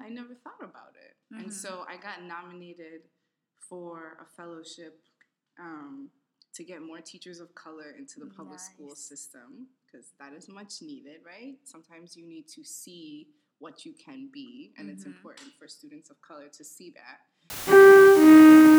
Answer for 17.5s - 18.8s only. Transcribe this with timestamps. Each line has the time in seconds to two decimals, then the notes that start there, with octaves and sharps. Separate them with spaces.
17.69 G4
18.19 D#4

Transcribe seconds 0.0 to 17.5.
I never thought about it." And Mhm. so I got nominated for a fellowship um, to get more teachers of color into the public school system because that is much needed, right? Sometimes you need to see what you can be, and it's Mhm. important for students of color to see that.